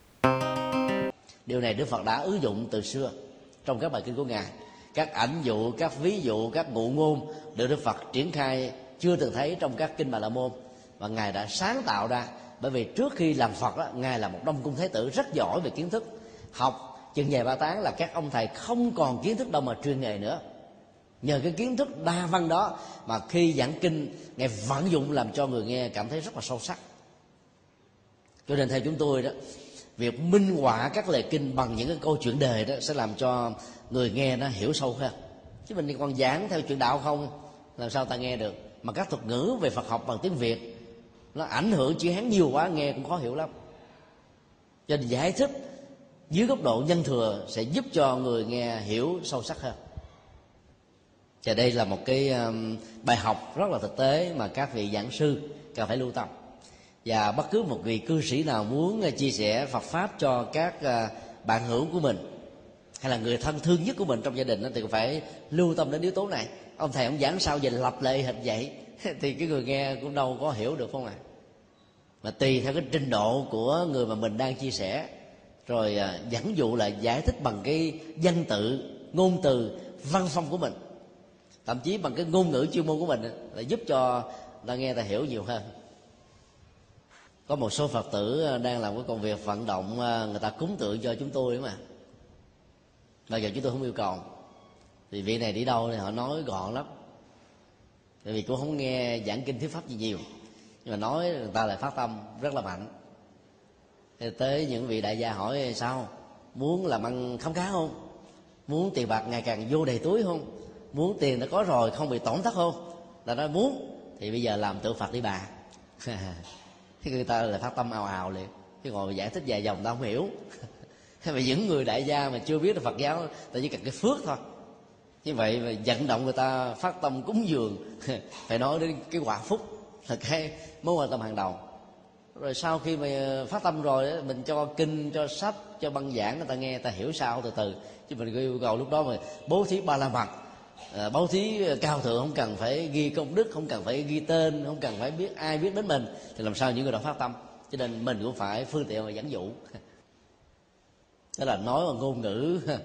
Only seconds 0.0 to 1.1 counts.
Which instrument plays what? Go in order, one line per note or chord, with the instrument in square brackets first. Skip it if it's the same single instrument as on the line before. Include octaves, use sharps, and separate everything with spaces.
[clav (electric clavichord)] C3 [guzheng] C4
[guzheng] D#4
D#4
C4
G3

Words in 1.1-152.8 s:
điều này đức phật đã ứng dụng từ xưa trong các bài kinh của ngài. Các ảnh dụ các ví dụ các ngụ ngôn được đức phật triển khai chưa từng thấy trong các kinh bà la môn. Và ngài đã sáng tạo ra bởi vì trước khi làm phật đó, ngài là một đông cung thái tử rất giỏi về kiến thức học chừng về ba tán là các ông thầy không còn kiến thức đâu mà truyền nghề nữa. Nhờ cái kiến thức đa văn đó mà khi giảng kinh, ngài vận dụng làm cho người nghe cảm thấy rất là sâu sắc. Cho nên theo chúng tôi đó, việc minh họa các lời kinh bằng những cái câu chuyện đề đó sẽ làm cho người nghe nó hiểu sâu hơn. Chứ mình đi còn giảng theo chuyện đạo không? Làm sao ta nghe được? Mà các thuật ngữ về phật học bằng tiếng việt, nó ảnh hưởng chữ hán nhiều quá, nghe cũng khó hiểu lắm. Cho nên giải thích dưới góc độ nhân thừa sẽ giúp cho người nghe hiểu sâu sắc hơn. Và đây là một cái um, bài học rất là thực tế mà các vị giảng sư cần phải lưu tâm. Và bất cứ một vị cư sĩ nào muốn uh, chia sẻ Phật pháp cho các uh, bạn hữu của mình, hay là người thân thương nhất của mình trong gia đình thì phải lưu tâm đến yếu tố này. Ông thầy ông giảng sao về lập lệ hình vậy? Thì cái người nghe cũng đâu có hiểu được không ạ? À? mà tùy theo cái trình độ của người mà mình đang chia sẻ rồi à, dẫn dụ là giải thích bằng cái danh tự ngôn từ văn phong của mình. Thậm chí bằng cái ngôn ngữ chuyên môn của mình là giúp cho ta nghe ta hiểu nhiều hơn. Có một số phật tử à, đang làm cái công việc vận động à, người ta cúng tượng cho chúng tôi mà. Bây giờ chúng tôi không yêu cầu. Thì vị này đi đâu thì họ nói gọn lắm. Tại vì cũng không nghe giảng kinh thuyết pháp gì nhiều. Nhưng mà nói người ta lại phát tâm rất là mạnh thì tới những vị đại gia hỏi sao? Muốn làm ăn khám khá không? Muốn tiền bạc ngày càng vô đầy túi không? Muốn tiền đã có rồi không bị tổn thất không? Là nói muốn, thì bây giờ làm tự phật đi bà. Thế người ta là phát tâm ào ào liền. Cái ngồi giải thích dài dòng tao không hiểu. Mà những người đại gia mà chưa biết là phật giáo ta chỉ cần cái phước thôi. Như vậy mà vận động người ta phát tâm cúng dường, phải nói đến cái quả phúc. Là cái mối quan tâm hàng đầu rồi sau khi mà ờ, phát tâm rồi mình cho kinh cho sách cho băng giảng người ta nghe người ta hiểu sao từ từ. Chứ mình yêu cầu lúc đó mà bố thí ba la mật à, bố thí ờ, cao thượng không cần phải ghi công đức không cần phải ghi tên không cần phải biết ai biết đến mình thì làm sao những người đó phát tâm? Cho nên mình cũng phải phương tiện mà dẫn dụ. Đó là nói bằng ngôn ngữ